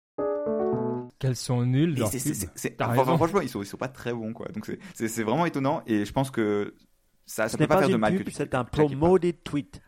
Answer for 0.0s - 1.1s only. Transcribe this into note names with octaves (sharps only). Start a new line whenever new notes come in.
D4 G#4
A3
F#4
B2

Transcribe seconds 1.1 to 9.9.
Qu'elles sont nulles, leurs enfin, franchement, ils sont, ils sont pas très bons, quoi. Donc c'est vraiment étonnant, et je pense que ça, ça peut pas, faire de mal. C'est un promoted tweet.